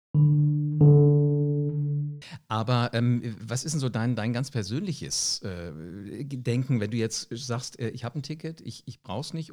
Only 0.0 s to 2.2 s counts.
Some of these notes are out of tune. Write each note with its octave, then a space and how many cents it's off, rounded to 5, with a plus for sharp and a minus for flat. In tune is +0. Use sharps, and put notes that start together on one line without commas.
D3 +15
D3 -15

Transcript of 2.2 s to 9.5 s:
Aber ähm, was ist denn so dein, dein ganz persönliches äh, Denken, wenn du jetzt sagst, äh, ich habe ein Ticket, ich, ich brauche es nicht